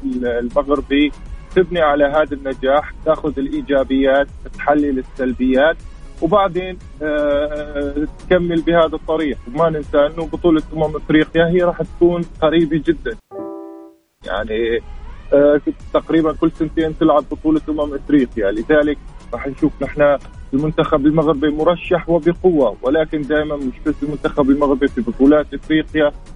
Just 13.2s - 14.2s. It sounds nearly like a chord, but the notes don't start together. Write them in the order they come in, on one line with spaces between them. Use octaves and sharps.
G4 D5 E4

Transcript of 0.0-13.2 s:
المغربي تبني على هذا النجاح تأخذ الإيجابيات تحلل السلبيات وبعدين آه، تكمل بهذا الطريق. وما ننسى أنه بطولة أمم إفريقيا هي راح تكون قريبة جدا.